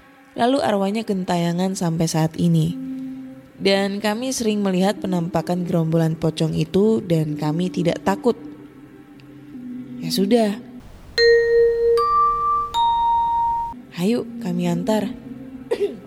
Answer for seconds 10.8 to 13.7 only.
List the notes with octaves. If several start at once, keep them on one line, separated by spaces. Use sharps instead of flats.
A#4
D6
A#5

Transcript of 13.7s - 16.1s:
ayo kami antar.